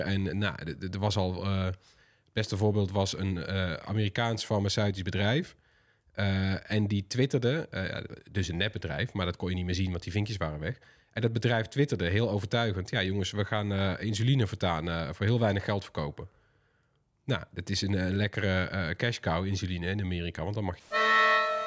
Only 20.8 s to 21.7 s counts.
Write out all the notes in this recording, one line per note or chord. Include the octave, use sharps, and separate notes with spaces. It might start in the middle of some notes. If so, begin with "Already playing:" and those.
A3 D#5 E5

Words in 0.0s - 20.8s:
En nou, er was al... eh, het beste voorbeeld was een Amerikaans farmaceutisch bedrijf. En die twitterde, dus een nepbedrijf, maar dat kon je niet meer zien, want die vinkjes waren weg. En dat bedrijf twitterde heel overtuigend: ja, jongens, we gaan eh, insuline vertaan eh, voor heel weinig geld verkopen. Nou, dat is een, eh, lekkere eh, cash cow, insuline in Amerika, want dan mag